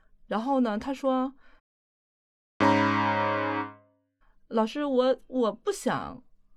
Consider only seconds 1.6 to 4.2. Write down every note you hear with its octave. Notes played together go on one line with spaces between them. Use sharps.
G#2 C#4 A#5 B5